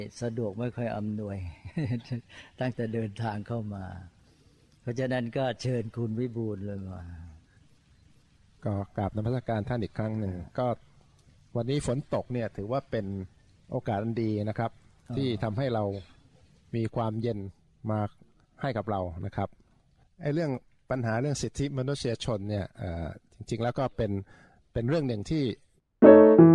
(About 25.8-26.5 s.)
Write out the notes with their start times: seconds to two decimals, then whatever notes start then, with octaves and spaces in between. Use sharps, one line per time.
26.02 A3 D#4 A4 C#5
26.38 E3